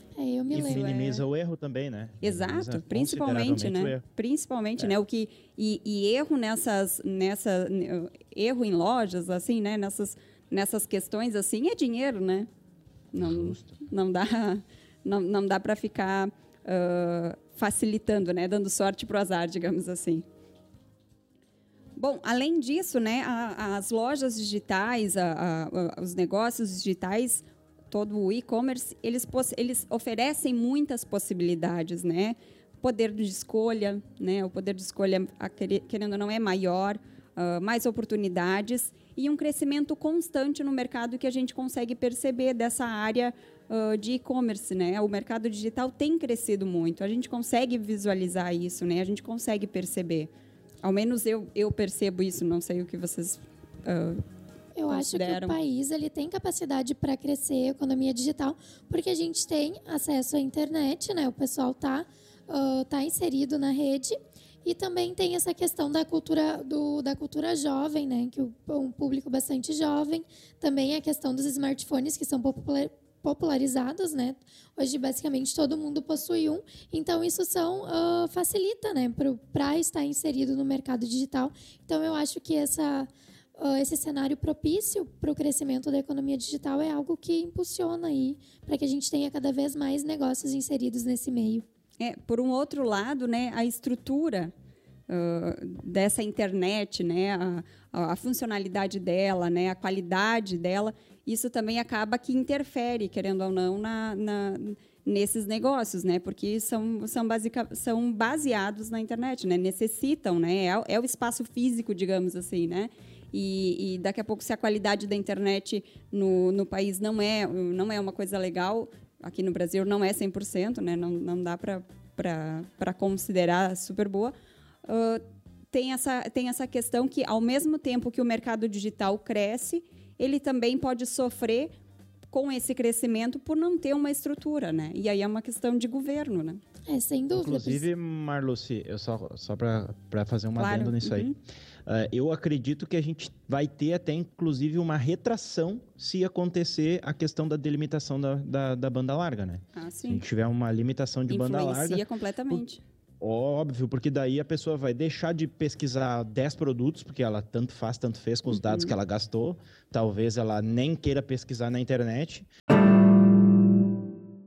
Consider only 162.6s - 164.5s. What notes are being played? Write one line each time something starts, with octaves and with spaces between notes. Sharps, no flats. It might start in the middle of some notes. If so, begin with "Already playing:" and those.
A2 F3 G3 A3 D4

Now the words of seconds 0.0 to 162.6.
É, eu me e lembro. minimiza é... o erro também, né? Exato, principalmente, né? Principalmente, é. né? O que, e, e, erro nessas, nessa, erro em lojas, assim, né? Nessas, nessas questões, assim, é dinheiro, né? Não, Justo. não dá, não, não dá para ficar uh, facilitando, né? Dando sorte pro azar, digamos assim. Bom, além disso, né, a, as lojas digitais, a, a, os negócios digitais, todo o e-commerce, eles, eles oferecem muitas possibilidades, né? Poder de escolha, né? O poder de escolha, querendo ou não, é maior, uh, mais oportunidades e um crescimento constante no mercado que a gente consegue perceber dessa área uh, de e-commerce, né? O mercado digital tem crescido muito, a gente consegue visualizar isso, né? A gente consegue perceber. Ao menos eu, eu percebo isso, não sei o que vocês. Uh, eu acho que o país ele tem capacidade para crescer a economia digital, porque a gente tem acesso à internet, né? O pessoal está uh, tá inserido na rede e também tem essa questão da cultura do, da cultura jovem, né? Que o, um público bastante jovem. Também a questão dos smartphones que são popular, popularizados, né? Hoje basicamente todo mundo possui um, então isso são uh, facilita, né, para estar inserido no mercado digital. Então eu acho que essa uh, esse cenário propício para o crescimento da economia digital é algo que impulsiona aí para que a gente tenha cada vez mais negócios inseridos nesse meio. É, por um outro lado, né, a estrutura dessa internet, né, a, a, funcionalidade dela, né, a qualidade dela, isso também acaba que interfere, querendo ou não, na, na nesses negócios, né? Porque são, são, basica, são baseados na internet, né? Necessitam, né? É, é o espaço físico, digamos assim, né? E, e, daqui a pouco, se a qualidade da internet no, no país não é, não é uma coisa legal, aqui no Brasil não é 100%, né? Não, não dá para considerar super boa. Uh, tem, essa, tem essa questão que, ao mesmo tempo que o mercado digital cresce, ele também pode sofrer com esse crescimento por não ter uma estrutura, né? E aí é uma questão de governo, né? É, sem dúvida. Inclusive, Marluce, eu só, só para fazer uma claro. adendo nisso uhum. aí. Uh, eu acredito que a gente vai ter até, inclusive, uma retração se acontecer a questão da delimitação da, da, da banda larga, né? Ah, sim. Se a gente tiver uma limitação de Influencia banda larga... Influencia completamente. Óbvio, porque daí a pessoa vai deixar de pesquisar 10 produtos, porque ela tanto faz, tanto fez com os uhum. dados que ela gastou. Talvez ela nem queira pesquisar na internet,